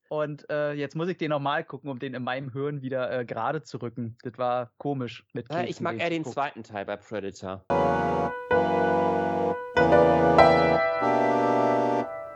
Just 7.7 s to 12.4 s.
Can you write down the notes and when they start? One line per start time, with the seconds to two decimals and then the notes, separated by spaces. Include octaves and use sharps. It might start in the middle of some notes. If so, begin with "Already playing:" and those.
Already playing: E2 C#3 F#3 A#3 C#4 B4
8.51 F#2 E3 A#3 B4
9.76 E2 C#3 E3 A#3 B4
9.92 B4 D5
10.38 E5 G5
11.01 B2 A#3 D4 G4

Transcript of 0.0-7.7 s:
Und äh, jetzt muss ich den nochmal gucken, um den in meinem Hirn wieder äh, gerade zu rücken. Das war komisch mit Ja, ich mag eher den guck. zweiten Teil bei Predator.